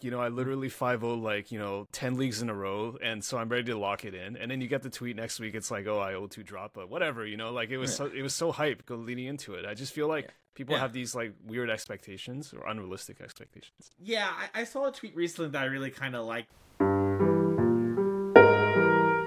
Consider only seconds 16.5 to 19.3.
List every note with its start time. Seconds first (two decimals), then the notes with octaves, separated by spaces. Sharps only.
16.80 G2
17.19 E3 G3
17.58 A#2
17.97 G3
18.36 G#2 A#4
18.75 E3 G3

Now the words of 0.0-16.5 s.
You know, I literally 5 like, you know, 10 leagues in a row. And so I'm ready to lock it in. And then you get the tweet next week. It's like, oh, I owe two drop, but whatever, you know, like it was so, it was so hype go leading into it. I just feel like Yeah. People Yeah. have these like weird expectations or unrealistic expectations. Yeah, I, I saw a tweet recently that I really kind of like.